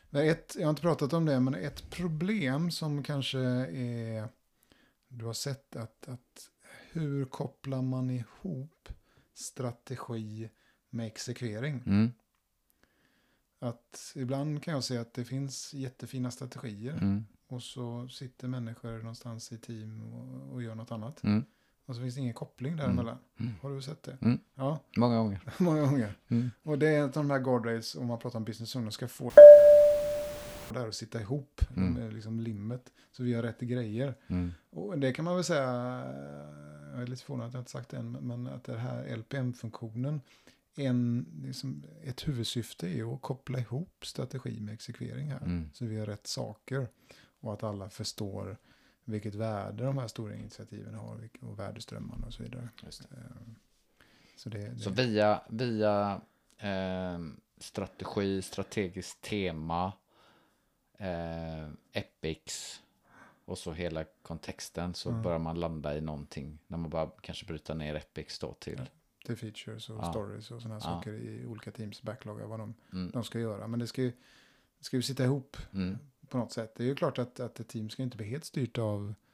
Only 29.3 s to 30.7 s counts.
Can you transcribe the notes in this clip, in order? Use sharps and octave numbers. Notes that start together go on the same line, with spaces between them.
D5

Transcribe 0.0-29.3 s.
Ett, jag har inte pratat om det, men ett problem som kanske är... Du har sett att, att hur kopplar man ihop strategi med exekvering? Mm. Att ibland kan jag se att det finns jättefina strategier Mm. och så sitter människor någonstans i team och, och gör något annat. Mm. Och så finns det ingen koppling däremellan. Mm. Har du sett det? Mm. Ja, Många gånger. många gånger. Mm. Och det är att de här guardrails, om man pratar om business owners, ska få